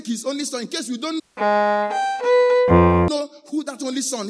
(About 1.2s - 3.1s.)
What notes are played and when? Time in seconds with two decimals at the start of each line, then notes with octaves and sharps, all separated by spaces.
1.39 G#3
1.93 G5
2.24 B4
2.68 F2